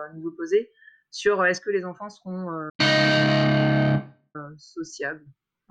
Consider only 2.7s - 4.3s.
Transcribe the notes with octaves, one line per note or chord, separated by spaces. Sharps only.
C#2 D#4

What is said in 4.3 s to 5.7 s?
sociables,